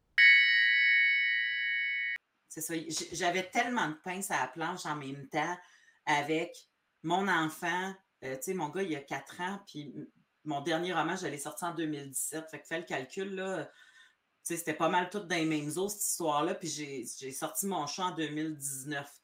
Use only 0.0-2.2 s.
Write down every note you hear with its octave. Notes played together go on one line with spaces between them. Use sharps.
G#6 A#6 B6 C#7 F#7